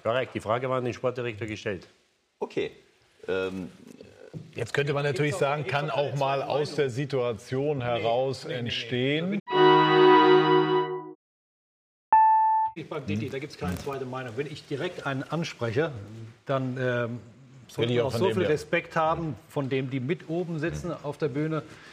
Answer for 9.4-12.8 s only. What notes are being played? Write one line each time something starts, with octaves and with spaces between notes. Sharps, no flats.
D#3 F#4 B5
A5